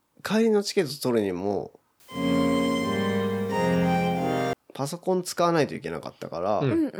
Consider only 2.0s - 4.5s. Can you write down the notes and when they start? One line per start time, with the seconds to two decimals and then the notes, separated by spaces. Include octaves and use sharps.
2.13 F2 C#3 F3 A#3 C#4 C6
2.81 G#2 G3 A#3
3.50 F2 C3 F3 G#3 C4 A#5
3.83 G5
4.18 C3 D#3 G3 F5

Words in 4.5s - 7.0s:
パソコン使わないといけなかったから、うん。